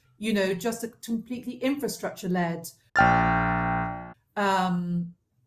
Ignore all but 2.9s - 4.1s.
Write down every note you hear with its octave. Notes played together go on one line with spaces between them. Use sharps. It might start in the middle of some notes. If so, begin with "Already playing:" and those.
A#1 G5 F6 A6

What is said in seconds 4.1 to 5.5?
um,